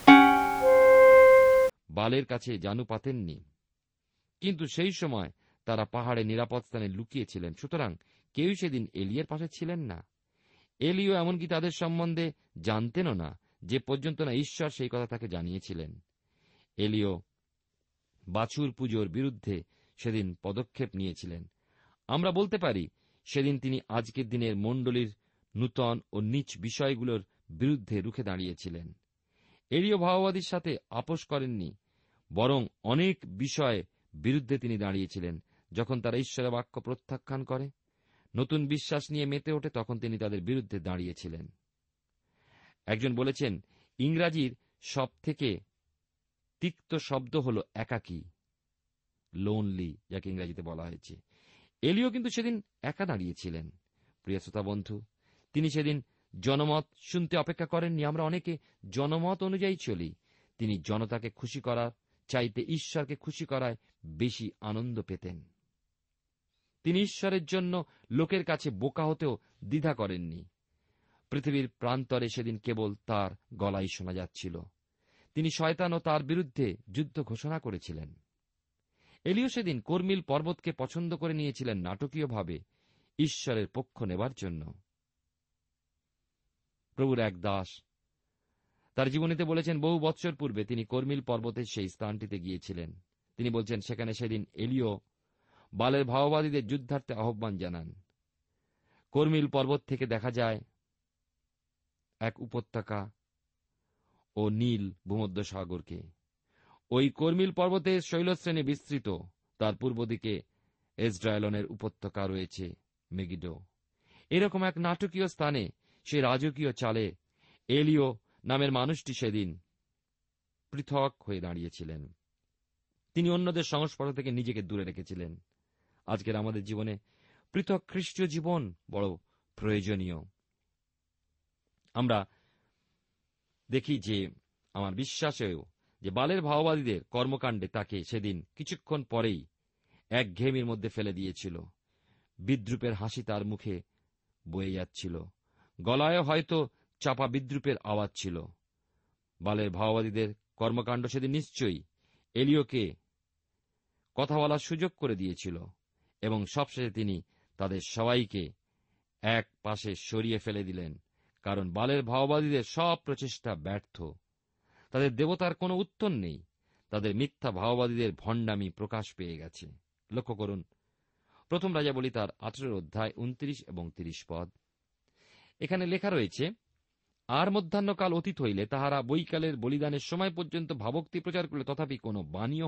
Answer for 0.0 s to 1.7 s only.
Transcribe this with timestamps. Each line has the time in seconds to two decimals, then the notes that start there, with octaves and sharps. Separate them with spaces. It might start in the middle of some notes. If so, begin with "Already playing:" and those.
0.07 C#4 G4 F#5
0.62 C5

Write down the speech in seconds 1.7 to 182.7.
বালের কাছে জানু পাতেননি। কিন্তু সেই সময় তারা পাহাড়ে নিরাপদ স্থানে লুকিয়েছিলেন। সুতরাং কেউই সেদিন এলিয়ের পাশে ছিলেন না। এলিও এমনকি তাদের সম্বন্ধে জানতেনও না, যে পর্যন্ত না ঈশ্বর সেই কথা তাকে জানিয়েছিলেন। এলিও বাছুর পুজোর বিরুদ্ধে সেদিন পদক্ষেপ নিয়েছিলেন। আমরা বলতে পারি, সেদিন তিনি আজকের দিনের মণ্ডলীর নূতন ও নিচ বিষয়গুলোর বিরুদ্ধে রুখে দাঁড়িয়েছিলেন। এরিও ভাওবাদীর সাথে আপোষ করেননি, বরং অনেক বিষয়ে বিরুদ্ধে তিনি দাঁড়িয়েছিলেন, যখন তারা ঈশ্বরের বাক্য প্রত্যাখ্যান করে। নতুন বিশ্বাস নিয়ে মেতে ওঠে তখন তিনি তাদের বিরুদ্ধে দাঁড়িয়েছিলেন। একজন বলেছেন, ইংরাজির সব থেকে তিক্ত শব্দ হল একাকী। লোনলি যাকে ইংরাজিতে বলা হয়েছে। এলিও কিন্তু সেদিন একা দাঁড়িয়েছিলেন। প্রিয় শ্রোতা বন্ধু, তিনি সেদিন জনমত শুনতে অপেক্ষা করেননি। আমরা অনেকে জনমত অনুযায়ী চলি। তিনি জনতাকে খুশি করার চাইতে ঈশ্বরকে খুশি করায় বেশি আনন্দ পেতেন। তিনি ঈশ্বরের জন্য লোকের কাছে বোকা হতেও দ্বিধা করেননি। পৃথিবীর প্রান্তরে সেদিন কেবল তার গলাই শোনা যাচ্ছিল। তিনি শয়তান ও তার বিরুদ্ধে যুদ্ধ ঘোষণা করেছিলেন। এলিও সেদিন কর্মিল পর্বতকে পছন্দ করে নিয়েছিলেন নাটকীয়ভাবে, ঈশ্বরের পক্ষ নেবার জন্য। প্রভুর এক দাস, তার জীবনীতে বলেছেন, বহু বৎসর পূর্বে তিনি কর্মিল পর্বতের সেই স্থানটিতে গিয়েছিলেন। তিনি বলছেন, সেখানে সেদিন এলিও বালের ভাওবাদীদের যুদ্ধার্থে আহ্বান জানান। কর্মিল পর্বত থেকে দেখা যায়, এক উপত্যকা ও নীল ভূমধ্য সাগরকে ওই কর্মিল পর্বতের শৈলশ্রেণী বিস্তৃত। তার পূর্ব দিকে এসড্রায়লনের উপত্যকা রয়েছে, মেগিডো। এরকম এক নাটকীয় স্থানে সে রাজকীয় চালে এলিও নামের মানুষটি সেদিন পৃথক হয়ে দাঁড়িয়েছিলেন। তিনি অন্যদের সংস্পর্শ থেকে নিজেকে দূরে রেখেছিলেন। আজকের আমাদের জীবনে পৃথক খ্রিস্টীয় জীবন বড় প্রয়োজনীয়। আমরা দেখি যে আমার বিশ্বাসেও যে বালের ভাওবাদীদের কর্মকাণ্ডে তাকে সেদিন কিছুক্ষণ পরেই এক ঘেমির মধ্যে ফেলে দিয়েছিল। বিদ্রুপের হাসি তার মুখে বয়ে যাচ্ছিল। গলায় হয়তো চাপা বিদ্রুপের আওয়াজ ছিল। বালের ভাওবাদীদের কর্মকাণ্ড সেদিন নিশ্চয়ই এলিওকে কথা বলার সুযোগ করে দিয়েছিল এবং সবশেষে তিনি তাদের সবাইকে এক পাশে সরিয়ে ফেলে দিলেন, কারণ বালের ভাওবাদীদের সব প্রচেষ্টা ব্যর্থ। তাদের দেবতার কোনো উত্তর নেই। তাদের মিথ্যা ভাওবাদীদের ভণ্ডামি প্রকাশ পেয়ে গেছে। লক্ষ্য করুন, প্রথম রাজা বলি তার আঠেরো অধ্যায় উনত্রিশ এবং তিরিশ পদ। এখানে লেখা রয়েছে, আর মধ্যাহ্নকাল অতীত হইলে তাহারা বৈকালের বলিদানের সময় পর্যন্ত ভাবক্তি প্রচার করলে, তথাপি কোনো বাণীও